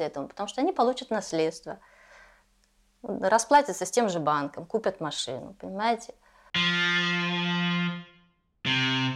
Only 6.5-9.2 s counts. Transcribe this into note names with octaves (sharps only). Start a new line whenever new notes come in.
F3
C3